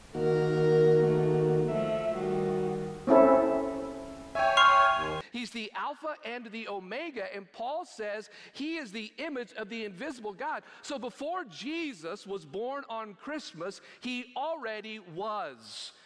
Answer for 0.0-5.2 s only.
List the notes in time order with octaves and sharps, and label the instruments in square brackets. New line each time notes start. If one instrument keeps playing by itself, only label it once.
[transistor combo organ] D#3 A#3 F#4 [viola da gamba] A#4
[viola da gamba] A3
[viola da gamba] F3 A3 [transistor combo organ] E5
[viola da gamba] D#3 G3 [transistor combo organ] F#4
[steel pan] C4 C#4 E4 A4
[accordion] C#5 G#5 [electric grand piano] E5 G5
[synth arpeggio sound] C6 F6 [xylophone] C#6
[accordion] D#2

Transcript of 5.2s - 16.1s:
He's the Alpha and the Omega. And Paul says he is the image of the invisible God. So before Jesus was born on Christmas, he already was.